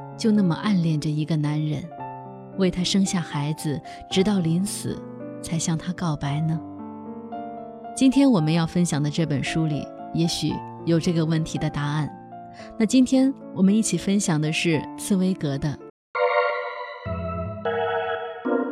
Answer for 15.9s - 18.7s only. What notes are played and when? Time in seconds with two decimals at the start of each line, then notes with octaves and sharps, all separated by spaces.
16.15 B4 D5 F5 A#5 C6 C#6
16.53 B5
17.06 F2 G#2 E5
17.65 A#4 E5 F#5 G#5
18.45 B3 C4 D4 F4 A#4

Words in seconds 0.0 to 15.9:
就那么暗恋着一个男人？为他生下孩子，直到临死才向他告白呢。今天我们要分享的这本书里，也许有这个问题的答案。那今天我们一起分享的是茨威格的